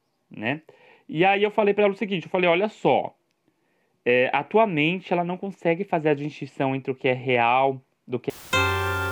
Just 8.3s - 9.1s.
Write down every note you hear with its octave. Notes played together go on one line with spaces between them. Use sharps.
F#2 G4 C5 A5 F6 E7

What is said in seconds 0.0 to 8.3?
né? E aí eu falei para ela o seguinte, eu falei, olha só, é, atualmente ela não consegue fazer a distinção entre o que é real do que